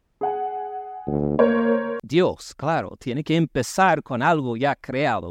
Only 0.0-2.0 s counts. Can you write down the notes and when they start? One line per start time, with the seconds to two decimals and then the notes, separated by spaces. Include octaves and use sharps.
0.21 G#4 F#5 G#5
1.07 D2
1.39 A#3 A#4 C5 C#5